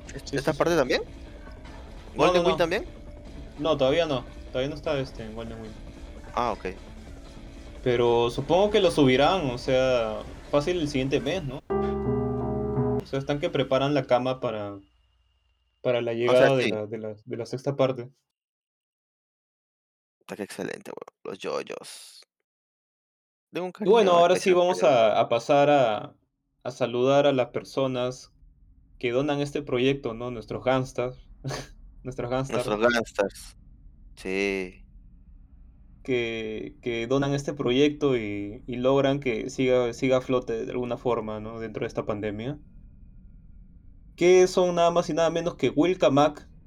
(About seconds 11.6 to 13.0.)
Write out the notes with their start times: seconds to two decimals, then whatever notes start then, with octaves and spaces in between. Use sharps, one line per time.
11.70 C#2 G4
12.05 B2 G#3
12.41 C#2
12.76 B2 G#3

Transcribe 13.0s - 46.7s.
O sea, están que preparan la cama para, para la llegada de, sí. la, de, la, de la sexta parte. Está que excelente, weón. Los yoyos. Un Y bueno, ahora sí vamos a, a pasar a, a saludar a las personas que donan este proyecto, ¿no? Nuestros gangsters. Nuestros gangsters Nuestros gangsters. Sí. Que, que donan este proyecto y, y logran que siga, siga a flote de alguna forma, ¿no? Dentro de esta pandemia. Que son nada más y nada menos que Wilka Mac.